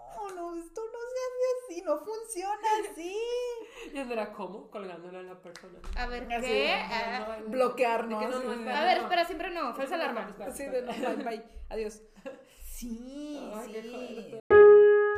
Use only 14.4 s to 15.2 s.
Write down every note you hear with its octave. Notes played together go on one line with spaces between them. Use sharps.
G#4